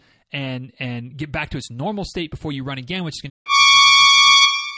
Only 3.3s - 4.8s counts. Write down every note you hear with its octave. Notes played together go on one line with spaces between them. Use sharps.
C#6 D6